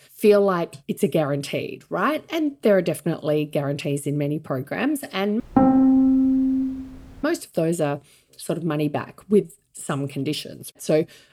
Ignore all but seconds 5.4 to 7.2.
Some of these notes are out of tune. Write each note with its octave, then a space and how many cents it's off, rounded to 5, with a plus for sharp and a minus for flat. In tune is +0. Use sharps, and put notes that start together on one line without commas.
C4 +15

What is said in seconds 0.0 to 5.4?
feel like it's a guaranteed right and there are definitely guarantees in many programs and